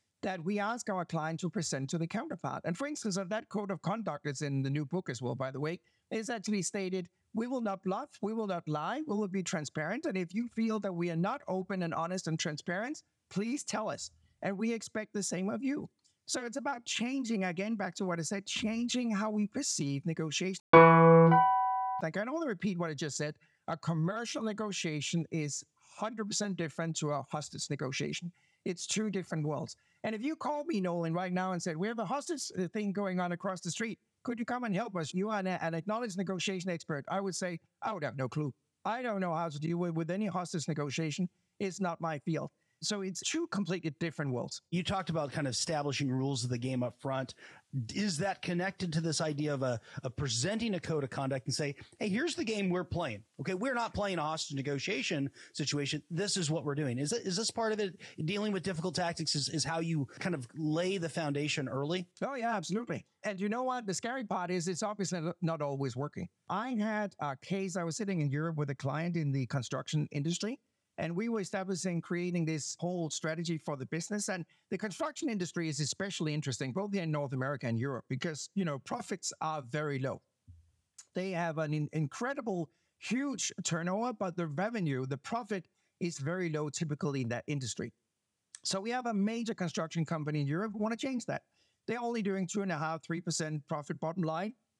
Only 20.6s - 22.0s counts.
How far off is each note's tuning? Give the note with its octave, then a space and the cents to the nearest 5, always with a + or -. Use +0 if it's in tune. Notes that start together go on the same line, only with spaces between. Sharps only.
E3 +5 B4 +0 C#6 +30
F#5 +45 B5 +0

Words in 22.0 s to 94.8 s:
Like I don't want to repeat what I just said. A commercial negotiation is 100% different to a hostage negotiation. It's two different worlds. And if you called me, Nolan, right now and said, we have a hostage uh, thing going on across the street, could you come and help us? You are an, acknowledged negotiation expert. I would say, I would have no clue. I don't know how to deal with any hostage negotiation. It's not my field. So it's two completely different worlds. You talked about kind of establishing rules of the game up front. Is that connected to this idea of a of presenting a code of conduct and say, hey, here's the game we're playing. Okay, we're not playing a hostage negotiation situation. This is what we're doing. Is it is this part of it? Dealing with difficult tactics is, is how you kind of lay the foundation early? Oh yeah, absolutely. And you know what? The scary part is it's obviously not always working. I had a case, I was sitting in Europe with a client in the construction industry and we were establishing, creating this whole strategy for the business. And the construction industry is especially interesting, both in North America and Europe, because, you know, profits are very low. They have an in- incredible, huge turnover, but the revenue, the profit is very low typically in that industry. So we have a major construction company in Europe who want to change that. They're only doing two and a half, three percent profit bottom line.